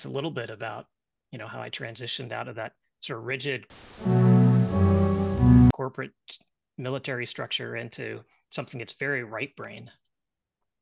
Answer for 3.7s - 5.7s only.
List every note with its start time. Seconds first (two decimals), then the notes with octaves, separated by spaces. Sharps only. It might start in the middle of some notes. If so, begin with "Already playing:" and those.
4.02 B2 F#3 A3
4.67 F#2 E3 G3 C#4
5.32 C#2 B2 F#3 B3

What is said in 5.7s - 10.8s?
corporate military structure into something that's very right brain.